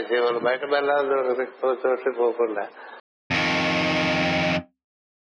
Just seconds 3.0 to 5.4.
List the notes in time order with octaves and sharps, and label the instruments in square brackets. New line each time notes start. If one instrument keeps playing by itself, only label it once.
[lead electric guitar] F2 D#3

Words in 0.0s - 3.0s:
జీవులు బయట బెల్లం దొరకదు. పోకుండా.